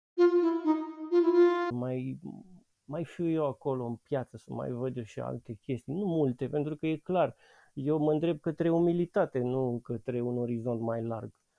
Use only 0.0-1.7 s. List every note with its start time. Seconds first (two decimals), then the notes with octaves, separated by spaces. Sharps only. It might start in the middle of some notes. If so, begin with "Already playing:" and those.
0.18 F4
0.42 E4
0.64 D#4
1.11 F4
1.22 E4
1.33 F4